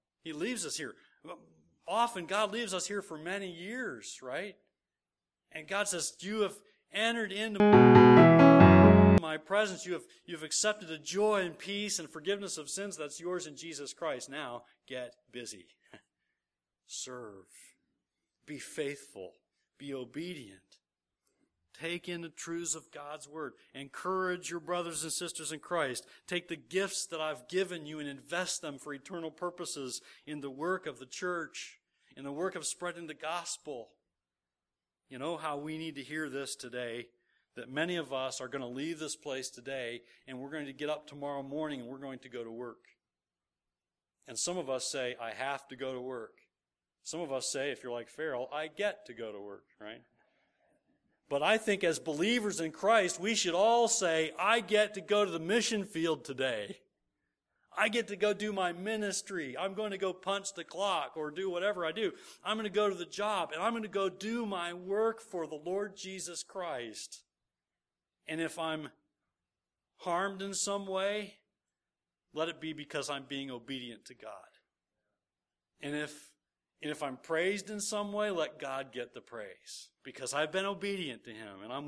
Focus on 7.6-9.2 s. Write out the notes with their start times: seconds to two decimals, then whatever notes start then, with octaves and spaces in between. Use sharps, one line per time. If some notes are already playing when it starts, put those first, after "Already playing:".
Already playing: G#3
7.72 B2
7.95 B2
8.17 E3 E5
8.39 C#4
8.60 F#2
8.83 G#3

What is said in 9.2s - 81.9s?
my presence. You have, you have accepted the joy and peace and forgiveness of sins that's yours in Jesus Christ. Now get busy. Serve. Be faithful. Be obedient. Take in the truths of God's Word. Encourage your brothers and sisters in Christ. Take the gifts that I've given you and invest them for eternal purposes in the work of the church, in the work of spreading the gospel. You know how we need to hear this today? That many of us are going to leave this place today and we're going to get up tomorrow morning and we're going to go to work. And some of us say, I have to go to work. Some of us say, if you're like Farrell, I get to go to work, right? But I think as believers in Christ, we should all say, I get to go to the mission field today. I get to go do my ministry. I'm going to go punch the clock or do whatever I do. I'm going to go to the job and I'm going to go do my work for the Lord Jesus Christ. And if I'm harmed in some way, let it be because I'm being obedient to God. And if and if I'm praised in some way, let God get the praise. Because I've been obedient to Him and I'm